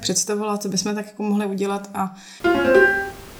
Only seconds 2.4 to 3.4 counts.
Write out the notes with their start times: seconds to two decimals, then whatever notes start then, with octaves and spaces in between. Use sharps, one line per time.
2.44 F4
2.54 C#4
2.64 C4
2.75 G4